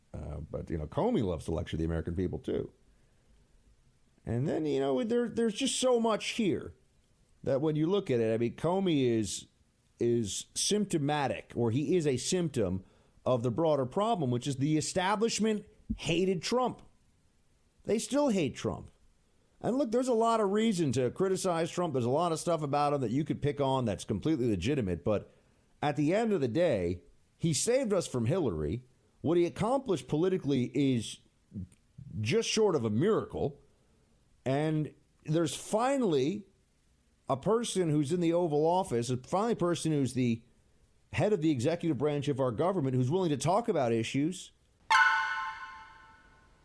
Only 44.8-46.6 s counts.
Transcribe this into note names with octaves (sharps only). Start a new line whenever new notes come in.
A5 C6 E6 F#6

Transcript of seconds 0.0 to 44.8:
Uh, but, you know, Comey loves to lecture the American people, too. And then, you know, there, there's just so much here that when you look at it, I mean, Comey is, is symptomatic, or he is a symptom of the broader problem, which is the establishment hated Trump. They still hate Trump. And look, there's a lot of reason to criticize Trump. There's a lot of stuff about him that you could pick on that's completely legitimate. But at the end of the day, he saved us from Hillary. What he accomplished politically is just short of a miracle. And there's finally a person who's in the Oval Office, a finally a person who's the head of the executive branch of our government who's willing to talk about issues